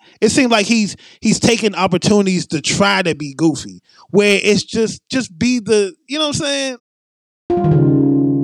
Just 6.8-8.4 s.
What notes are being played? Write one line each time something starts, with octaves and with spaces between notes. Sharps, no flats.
F4
G3
D#3
C#3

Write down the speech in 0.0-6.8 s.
It seems like he's he's taking opportunities to try to be goofy. Where it's just just be the you know what I'm saying?